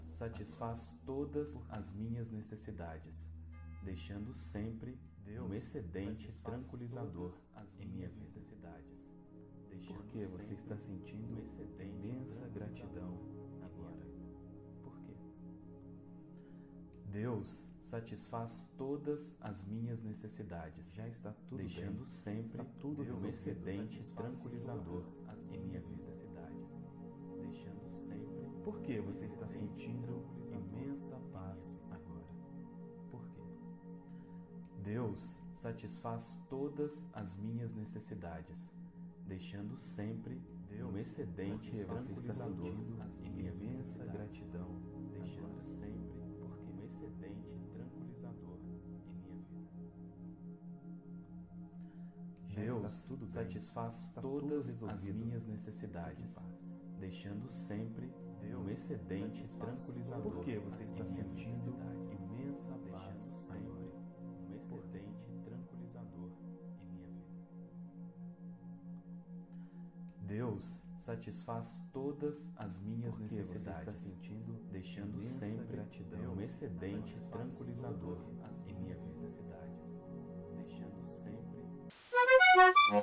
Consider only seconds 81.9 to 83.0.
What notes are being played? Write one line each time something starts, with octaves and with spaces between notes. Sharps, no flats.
B4
C5
F#5
F#4
D6
G#2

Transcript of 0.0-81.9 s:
Satisfaz todas as minhas necessidades, deixando sempre um excedente tranquilizador em minhas necessidades. Porque você está sentindo imensa gratidão agora. Por quê? Deus satisfaz todas as minhas necessidades. Já está tudo deixando bem. sempre tudo um excedente tranquilizador em minhas necessidades, deixando sempre. Por que você está sentindo imensa paz Deus satisfaz todas as minhas necessidades, deixando sempre um excedente tranquilizador em minha imensa gratidão, deixando sempre porque? um excedente tranquilizador em minha vida. Deus satisfaz todas as minhas necessidades, deixando sempre um excedente tranquilizador. Porque você está sentindo imensa paz excedente tranquilizador em minha vida. Deus satisfaz todas as minhas Porque necessidades, sentindo deixando sempre gratidão um excedente tranquilizador em minhas necessidades, deixando sempre